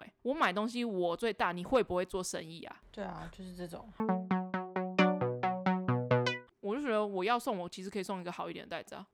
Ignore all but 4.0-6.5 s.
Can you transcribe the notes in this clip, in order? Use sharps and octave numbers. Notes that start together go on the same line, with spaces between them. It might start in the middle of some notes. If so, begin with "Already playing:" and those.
Already playing: A3 A4
F#3
F#3
F#3
F#3
F#3 D4 D5
B2
F#3
F#3
B2
B2
B4